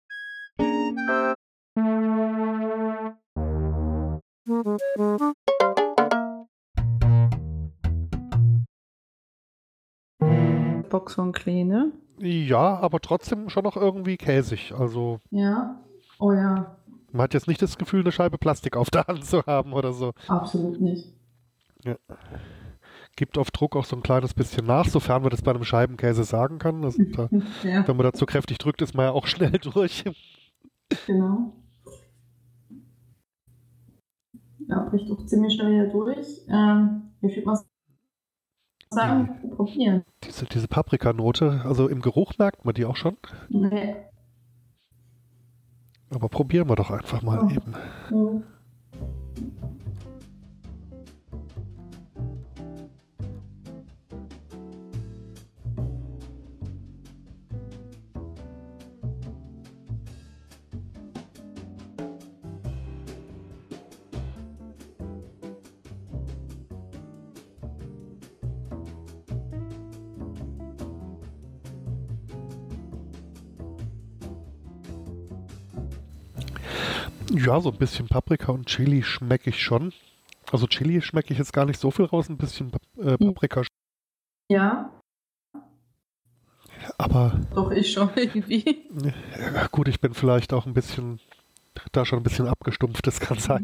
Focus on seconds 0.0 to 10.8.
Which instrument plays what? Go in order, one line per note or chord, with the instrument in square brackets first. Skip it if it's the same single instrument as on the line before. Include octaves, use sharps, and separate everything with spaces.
[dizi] G#6
[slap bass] A#3 B3 C#4 [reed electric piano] D4 G#4 [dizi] A#5
[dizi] G5
[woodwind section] C3 E6 [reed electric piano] G6
[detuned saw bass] A3
D#2
[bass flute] A#3
G#3
C#5
G#3
D4
[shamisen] C#5
G3 C5 F5
D4 G#4
D3 A#3 B3
A#3 E5
[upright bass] A#2
A#2
D#2
E2
B3
A#2
[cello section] A#2 E3 [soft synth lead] D#3